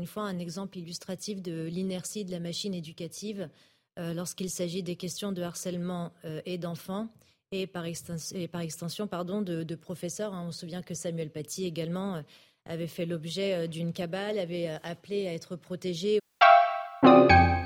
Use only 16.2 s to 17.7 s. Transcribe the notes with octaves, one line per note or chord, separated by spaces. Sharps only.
E5 F5 G5 C#6 E6
C#3 F3 C4 F#4 D5 D#6
F2 G5 G#5 C#7